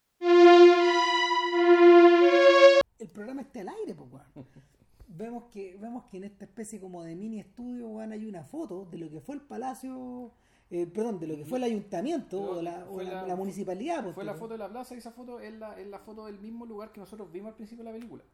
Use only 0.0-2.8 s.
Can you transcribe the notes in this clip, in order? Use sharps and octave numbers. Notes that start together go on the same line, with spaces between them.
F4
B5
F4
C#5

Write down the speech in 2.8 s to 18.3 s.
el programa esté al aire, pues, weón. Vemos que, vemos que en esta especie como de mini estudio, weón, hay una foto de lo que fue el palacio, eh, perdón, de lo que fue el ayuntamiento o la, o la- la- la municipalidad. pues, Fue la foto de la plaza y esa foto es la, es la foto del mismo lugar que nosotros vimos al principio de la película.